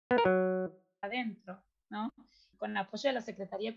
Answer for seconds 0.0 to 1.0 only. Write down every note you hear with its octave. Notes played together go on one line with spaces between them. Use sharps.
B3
A#4
F#3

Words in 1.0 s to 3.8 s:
Adentro, ¿no? con apoyo de la Secretaría